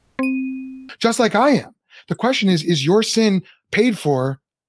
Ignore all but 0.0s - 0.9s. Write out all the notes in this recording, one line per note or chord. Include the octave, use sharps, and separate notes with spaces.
C4 D#7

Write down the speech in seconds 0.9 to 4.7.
just like I am. The question is, is your sin paid for